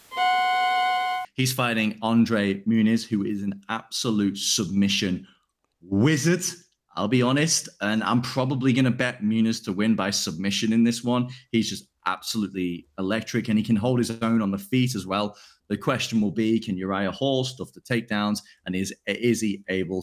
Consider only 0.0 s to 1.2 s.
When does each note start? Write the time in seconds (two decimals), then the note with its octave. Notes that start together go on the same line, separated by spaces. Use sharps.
0.14 F#5 C6